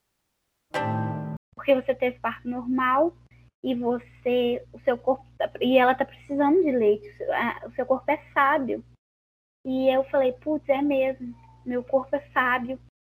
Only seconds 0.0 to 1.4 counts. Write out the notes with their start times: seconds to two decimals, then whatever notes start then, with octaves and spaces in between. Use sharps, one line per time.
0.74 A2 D#3 G3 C4 D4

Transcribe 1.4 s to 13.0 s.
porque você teve parto normal, e você, o seu corpo, tá, e ela tá precisando de leite, o seu corpo é sábio. E eu falei, putz, é mesmo, meu corpo é sábio,